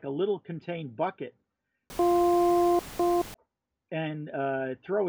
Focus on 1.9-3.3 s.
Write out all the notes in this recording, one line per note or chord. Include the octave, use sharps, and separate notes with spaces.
F4
F4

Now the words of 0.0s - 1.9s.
a little contained bucket